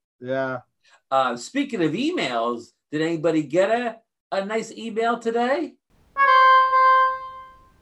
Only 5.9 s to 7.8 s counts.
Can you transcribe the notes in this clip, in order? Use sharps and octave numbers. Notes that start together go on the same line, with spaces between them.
C#5
C5
C5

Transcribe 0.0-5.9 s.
Yeah. Uh, speaking of emails, did anybody get a, a nice email today?